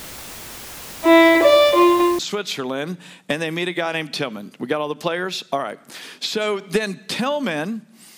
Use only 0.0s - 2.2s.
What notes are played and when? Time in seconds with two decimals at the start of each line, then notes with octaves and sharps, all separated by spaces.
1.04 E4
1.43 D5
1.75 F4